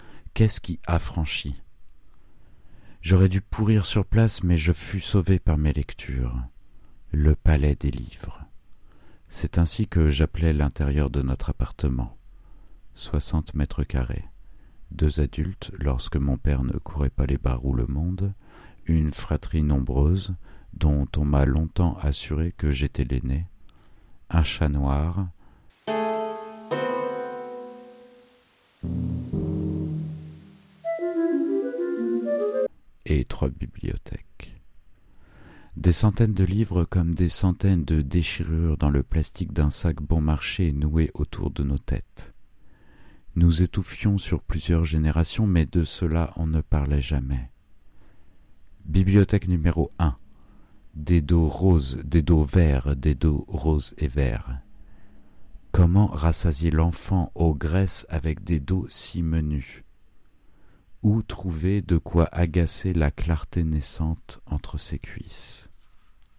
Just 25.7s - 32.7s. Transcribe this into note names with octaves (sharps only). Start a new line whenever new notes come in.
A3 G#4
B3 C4 F#4
F2 B2
F2 D#3 G3
E5
F4
E4
C#4
G4
B4
F4
A#3
A#3
D5
G#4
C5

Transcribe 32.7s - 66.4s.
et trois bibliothèques. Des centaines de livres comme des centaines de déchirures dans le plastique d'un sac bon marché noué autour de nos têtes. Nous étouffions sur plusieurs générations, mais de cela on ne parlait jamais. Bibliothèque numéro 1. Des dos roses, des dos verts, des dos roses et verts. Comment rassasier l'enfant aux graisses avec des dos si menus? Où trouver de quoi agacer la clarté naissante entre ses cuisses?